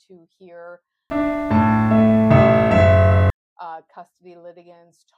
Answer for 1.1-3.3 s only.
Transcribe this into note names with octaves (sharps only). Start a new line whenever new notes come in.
D4 E5
A2 A5
A3 E5
A1 E5
F#1 E5
E5